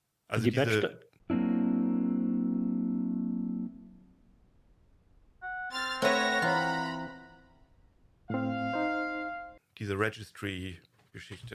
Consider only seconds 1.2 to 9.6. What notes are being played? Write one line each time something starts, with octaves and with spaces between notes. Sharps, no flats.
F#3 A#3 C4 D4 E4
F#5
C4 F6 A6
A3 C4 B4 C#5 E5 F#5 A#6
E3 C4 F4 A#5 B5
A2 C4 F5
D#4 C5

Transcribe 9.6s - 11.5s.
diese Registry-Geschichte.